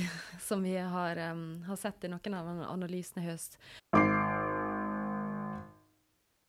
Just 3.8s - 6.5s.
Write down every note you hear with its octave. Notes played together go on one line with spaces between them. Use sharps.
G#1 D6 C7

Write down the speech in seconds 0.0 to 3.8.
som vi har, em, har sett i noen av analysene i høst,